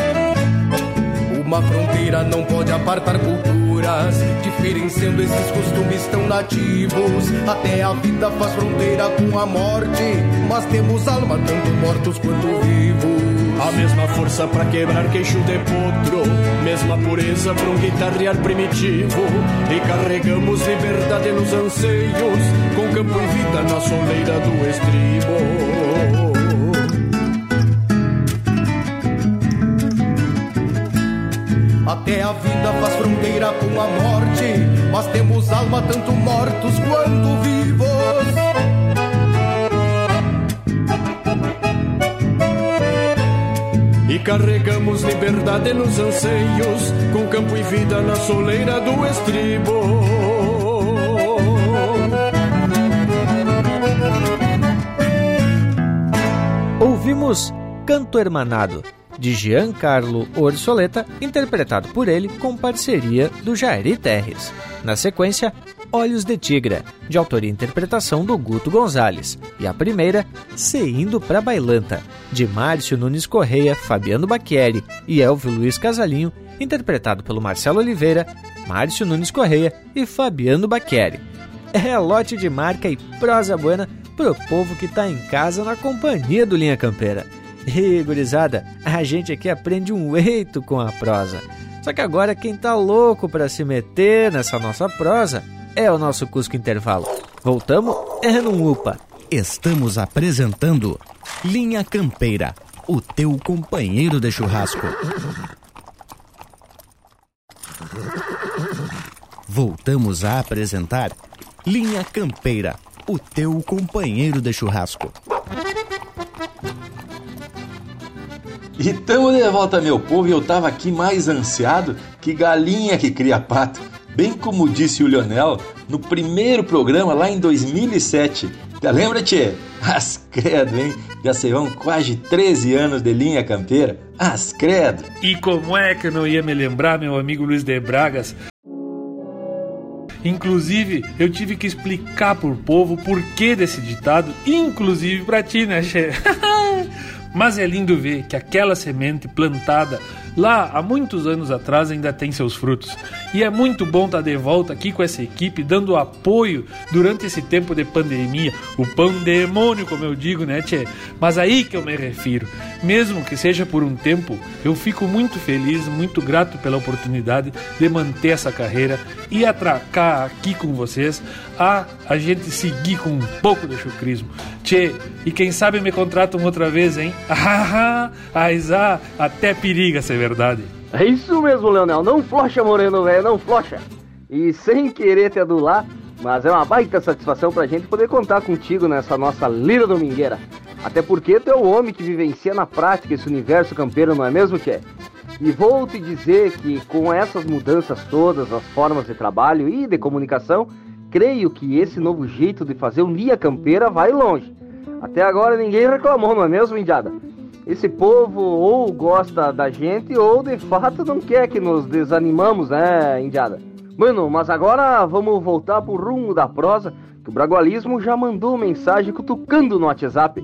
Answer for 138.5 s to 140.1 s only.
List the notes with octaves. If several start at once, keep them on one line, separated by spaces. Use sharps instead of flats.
E3 F3 G#3 C#4
C3 E3 G3 C#5
F#2 A#2 C#3 E3